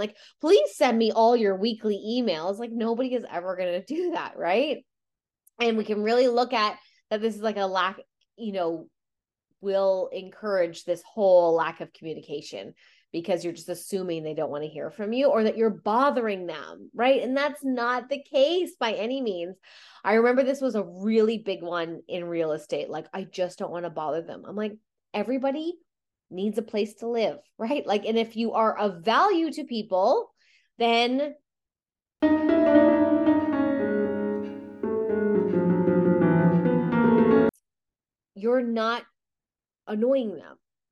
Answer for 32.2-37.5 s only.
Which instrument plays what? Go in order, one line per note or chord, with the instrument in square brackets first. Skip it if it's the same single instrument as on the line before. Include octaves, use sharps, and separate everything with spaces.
[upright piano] D#4
E4
D4
D#4
E4
D#4
D#4
C#4
G#3
G#3
A3
G#3
F#3
F3
F#3
F3
F3
E3
F3
B3
A#3
A3
A3
C#4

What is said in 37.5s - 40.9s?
you're not annoying them.